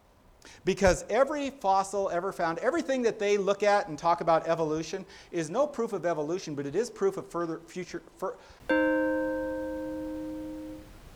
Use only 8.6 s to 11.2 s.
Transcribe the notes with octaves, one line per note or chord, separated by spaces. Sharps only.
D#4 C5